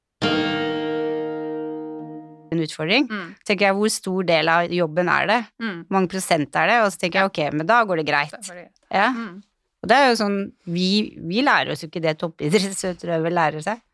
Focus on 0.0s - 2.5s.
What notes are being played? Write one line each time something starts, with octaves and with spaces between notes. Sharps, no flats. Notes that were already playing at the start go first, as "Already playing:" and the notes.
D#3 A#3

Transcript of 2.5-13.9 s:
en utfordring, Mm. tenker jeg hvor stor del av jobben er det? Mm. Hvor mange prosent er det? Og så tenker jeg ok, men da går det greit. Det det- Ja. Mm. Og det er jo sånn, vi, vi lærer oss jo ikke det toppidrettsutøvere lærer seg.